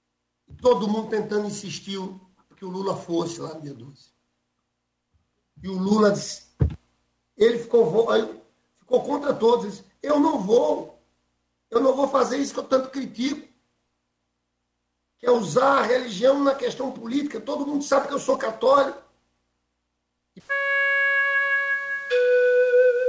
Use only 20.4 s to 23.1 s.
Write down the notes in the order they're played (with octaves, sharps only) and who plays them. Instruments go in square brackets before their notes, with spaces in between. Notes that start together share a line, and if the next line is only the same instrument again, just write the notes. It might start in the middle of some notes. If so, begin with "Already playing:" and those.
[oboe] C#5
[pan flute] B4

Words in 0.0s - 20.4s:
todo mundo tentando insistir que o Lula fosse lá no dia 12. E o Lula disse, ele ficou, ficou contra todos, disse, eu não vou, eu não vou fazer isso que eu tanto critico que é usar a religião na questão política. Todo mundo sabe que eu sou católico. E